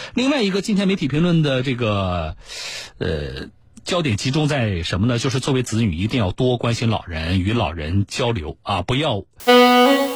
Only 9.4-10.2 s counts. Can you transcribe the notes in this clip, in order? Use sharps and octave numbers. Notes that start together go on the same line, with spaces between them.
B3
C#4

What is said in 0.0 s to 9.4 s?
另外一个，今天媒体评论的这个呃焦点集中在什么呢？就是作为子女一定要多关心老人，与老人交流啊，不要